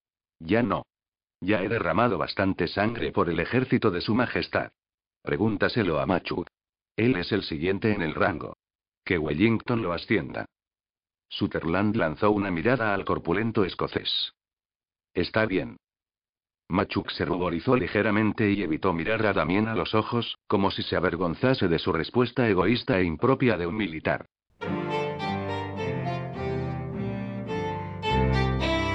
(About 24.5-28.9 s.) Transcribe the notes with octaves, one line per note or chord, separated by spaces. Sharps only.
G2 D3 F3 A#4
A4
G2 D3 G3 G4
A#4
E2 C3 F3 A4
F4
E2 C3 G3 G4
C2 A#2 G3
G2 D3 F3 A4
C2 C3 F3 A4
G4
G2 E4